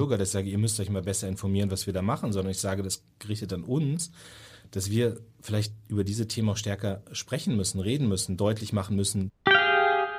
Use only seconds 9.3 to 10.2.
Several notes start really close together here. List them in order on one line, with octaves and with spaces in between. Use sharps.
G4 G5 F5 G#4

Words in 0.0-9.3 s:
Bürger, das sage ich, ihr müsst euch mal besser informieren, was wir da machen, sondern ich sage das gerichtet an uns, dass wir vielleicht über diese Themen auch stärker sprechen müssen, reden müssen, deutlich machen müssen,